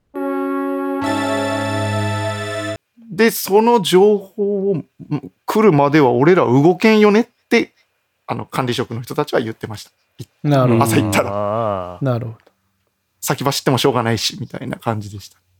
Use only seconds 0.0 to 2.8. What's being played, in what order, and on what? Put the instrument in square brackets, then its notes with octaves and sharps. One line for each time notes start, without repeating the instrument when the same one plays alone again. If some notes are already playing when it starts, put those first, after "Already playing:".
[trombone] C#4 [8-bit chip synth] F#4
[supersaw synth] G#2 E5 A6 [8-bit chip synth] A5